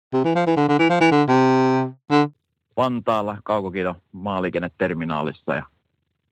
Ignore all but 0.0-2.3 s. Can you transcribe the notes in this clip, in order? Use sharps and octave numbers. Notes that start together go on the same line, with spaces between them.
C3
E3
F3
E3
D3
D3
E3
F3
E3
D3
C3
D3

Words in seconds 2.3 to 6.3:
Vantaalla kaukokiito maaliikenneterminaalissa ja